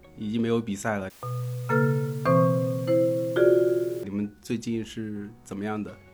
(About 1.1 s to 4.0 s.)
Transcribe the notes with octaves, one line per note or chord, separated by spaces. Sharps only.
B2
C#3 A#3 A4 B4 F6
B2 E3 C4 C5 C#6
E4 C5
F4 F#4 G#4 D5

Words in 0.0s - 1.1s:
已经没有比赛了。